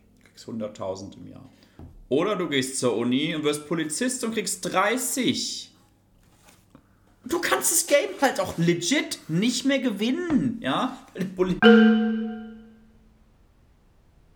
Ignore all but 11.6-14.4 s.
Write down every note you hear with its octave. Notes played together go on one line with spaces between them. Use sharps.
A3 A4 A#4